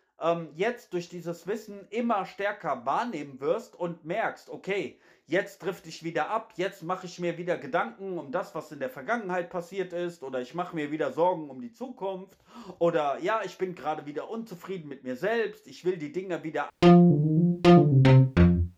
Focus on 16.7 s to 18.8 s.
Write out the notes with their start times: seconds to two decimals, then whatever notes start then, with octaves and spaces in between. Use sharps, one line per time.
16.83 F3
17.10 D3
17.23 D#3
17.37 F3
17.65 F3
17.77 D3
17.92 C3
18.05 C3
18.37 F2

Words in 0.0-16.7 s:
ähm, jetzt durch dieses Wissen immer stärker wahrnehmen wirst und merkst, okay, jetzt trifft ich wieder ab, jetzt mache ich mir wieder Gedanken um das, was in der Vergangenheit passiert ist, oder ich mache mir wieder Sorgen um die Zukunft, oder ja, ich bin gerade wieder unzufrieden mit mir selbst, ich will die Dinge wieder